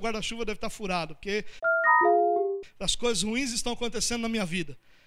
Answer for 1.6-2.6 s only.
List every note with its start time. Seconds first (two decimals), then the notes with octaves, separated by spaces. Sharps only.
1.62 E5 F6
1.84 A#5 B5 D#6 A#6
2.01 F4 G#4 F5
2.36 G4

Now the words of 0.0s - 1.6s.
guarda-chuva deve estar furado, porque